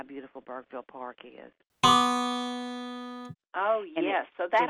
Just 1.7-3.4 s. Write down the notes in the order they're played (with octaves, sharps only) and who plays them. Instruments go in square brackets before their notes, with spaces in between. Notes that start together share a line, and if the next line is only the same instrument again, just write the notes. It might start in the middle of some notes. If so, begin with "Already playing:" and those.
[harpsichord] B3 [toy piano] C6 D6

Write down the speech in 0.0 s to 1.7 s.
beautiful Bergfeld Park is.